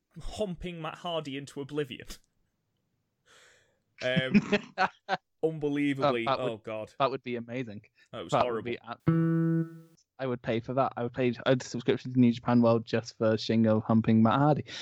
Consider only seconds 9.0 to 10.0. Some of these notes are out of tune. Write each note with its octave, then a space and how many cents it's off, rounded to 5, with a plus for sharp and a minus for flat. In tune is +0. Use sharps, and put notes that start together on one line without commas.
E3 -5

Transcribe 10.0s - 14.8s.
I would pay for that. I would pay a subscription to New Japan World just for Shingo humping Matt Hardy.